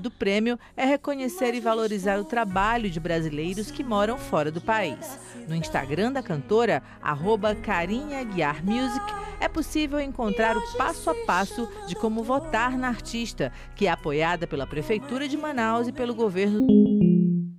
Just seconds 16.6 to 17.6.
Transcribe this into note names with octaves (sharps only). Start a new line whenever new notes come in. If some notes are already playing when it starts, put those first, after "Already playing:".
Already playing: C4
G#3
G#3
F3